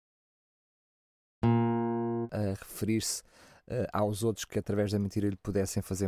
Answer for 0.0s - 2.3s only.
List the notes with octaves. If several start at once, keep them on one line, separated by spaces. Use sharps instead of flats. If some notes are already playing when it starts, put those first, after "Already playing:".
A#2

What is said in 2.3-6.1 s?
a referir-se uh, aos outros que através da mentira lhe pudessem fazer